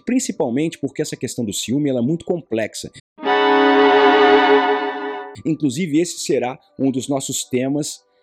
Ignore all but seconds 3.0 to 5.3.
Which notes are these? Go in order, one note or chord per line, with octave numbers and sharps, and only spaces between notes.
C#4 D#4 G#4 F#5 A5 B5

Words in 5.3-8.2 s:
Inclusive, esse será um dos nossos temas